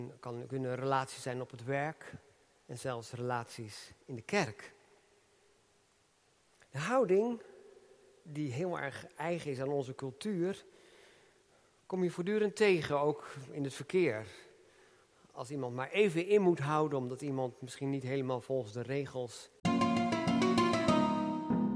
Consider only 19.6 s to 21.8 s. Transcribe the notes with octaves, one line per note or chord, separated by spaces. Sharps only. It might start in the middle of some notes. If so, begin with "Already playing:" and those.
F3 A#3 C#4 F4
F4
F4
E4
F3 A#3 C#4 F4
F#4
F4
E4
F3 G#3 B3 D#4
F3 G#3 B3